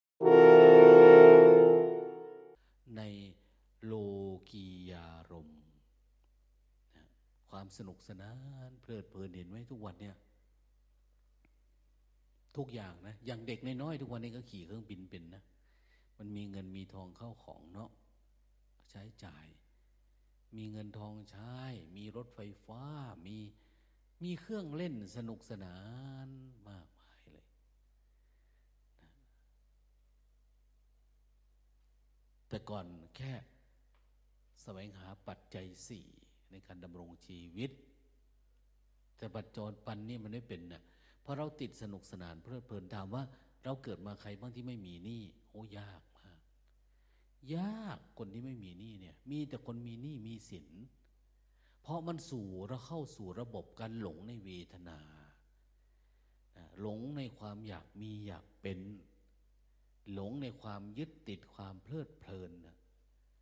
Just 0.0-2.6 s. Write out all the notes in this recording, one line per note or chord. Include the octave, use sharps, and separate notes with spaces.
C3 E3 F4 F#4 A4 A#4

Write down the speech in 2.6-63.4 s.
ในโลกียารมนะความสนุกสนานเพลิดเพลินเห็นไหมทุกวันเนี่ยทุกอย่างนะ อย่างเด็กน้อยๆทุกวันนี้ก็ขี่เครื่องบินเป็นนะมันมีเงินมีทองเข้าของเนาะใช้จ่ายมีเงินทองใช้มีรถไฟฟ้ามีมีเครื่องเล่นสนุกสนานมากมายเลยนะแต่ก่อนแค่แสวงหาปัจจัยสี่ในการดำรงชีวิตแต่ปัจจุบันนี่มันไม่เป็นนะเพราะเราติดสนุกสนานเพลิดเพลินถามว่าเราเกิดมาใครบ้างที่ไม่มีหนี้โอ้ยากมากยากคนที่ไม่มีหนี้เนี่ย มีแต่คนมีหนี้มีสินเพราะมันสู่เราเข้าสู่ระบบการหลงในเวทนาหลงในความอยากมีอยากเป็นหลงในความยึดติดความเพลิดเพลินนะ